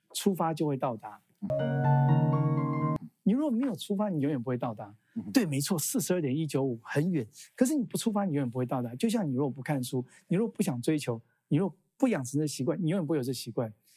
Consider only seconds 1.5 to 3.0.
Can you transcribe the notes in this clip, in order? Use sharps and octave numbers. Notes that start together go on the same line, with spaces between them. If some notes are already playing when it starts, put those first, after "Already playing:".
Already playing: C#3 C#5 D#5
A#3 F#5
C#3 A5
D#3 A#5
A#3 C#6
C#4 C6
C6
D#3